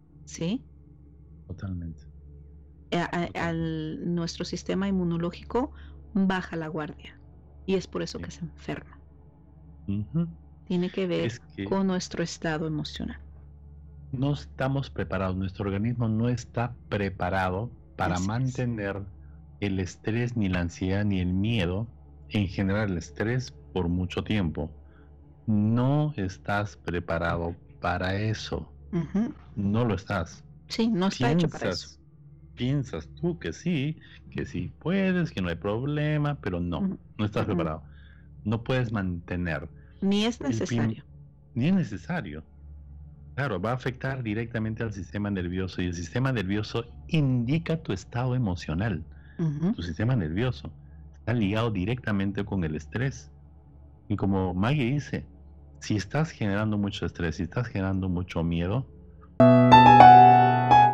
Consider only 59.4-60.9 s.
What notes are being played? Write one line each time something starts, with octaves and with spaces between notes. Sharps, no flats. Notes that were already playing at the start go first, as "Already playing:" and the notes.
Already playing: B2 E5
A5
G#5
F#5
G#5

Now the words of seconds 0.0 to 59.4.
¿sí? Totalmente. Al, nuestro sistema inmunológico baja la guardia y es por eso que se enferma. Tiene que ver con nuestro estado emocional. No estamos preparados, nuestro organismo no está preparado para mantener el estrés, ni la ansiedad, ni el miedo en general el estrés por mucho tiempo. No estás preparado para eso. No lo estás. Sí, no está hecho para eso. Piensas tú que sí, que sí puedes, que no hay problema, pero no, no estás preparado. No puedes mantener. Ni es necesario. Ni es necesario. Claro, va a afectar directamente al sistema nervioso y el sistema nervioso indica tu estado emocional, tu sistema nervioso ligado directamente con el estrés. Y como Maggie dice, si estás generando mucho estrés, si estás generando mucho miedo,